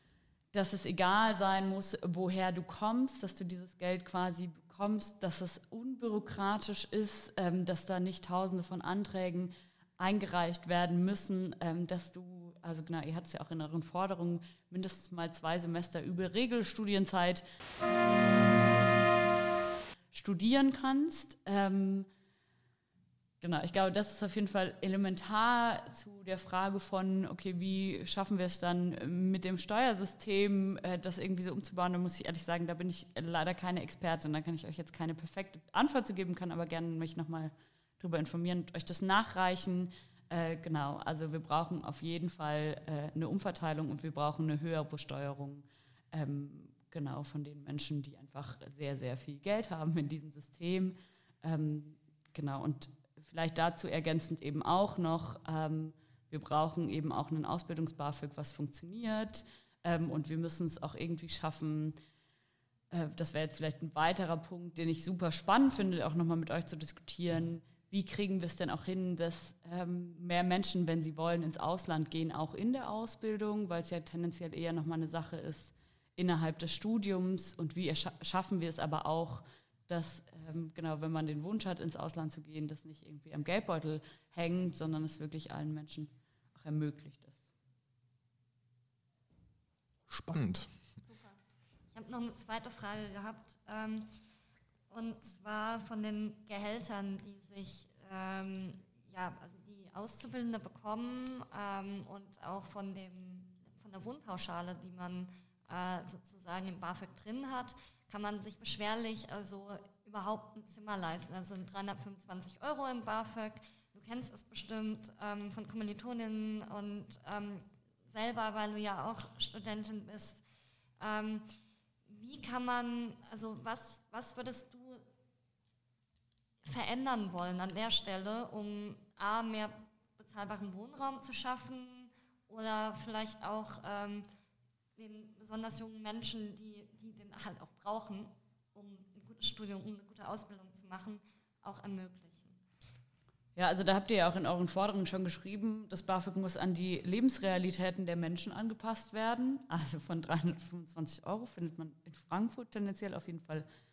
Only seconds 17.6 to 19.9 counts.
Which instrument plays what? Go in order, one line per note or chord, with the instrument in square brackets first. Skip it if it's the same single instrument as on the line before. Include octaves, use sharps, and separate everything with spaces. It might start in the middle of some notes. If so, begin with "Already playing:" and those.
[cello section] A#2 G3 [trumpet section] F4 D#5